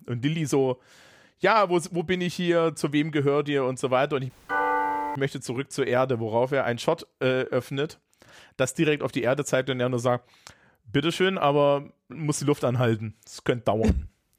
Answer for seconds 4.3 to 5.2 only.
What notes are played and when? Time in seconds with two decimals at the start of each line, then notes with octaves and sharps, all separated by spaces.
4.49 D3 G4 A#4 B4